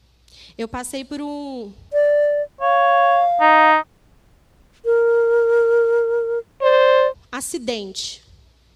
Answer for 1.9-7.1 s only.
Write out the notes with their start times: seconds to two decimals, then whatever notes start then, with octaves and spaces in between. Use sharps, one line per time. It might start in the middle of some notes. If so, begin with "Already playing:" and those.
1.93 D5
2.61 C#5 F5
3.41 D#4
4.85 A#4
6.62 C5 D5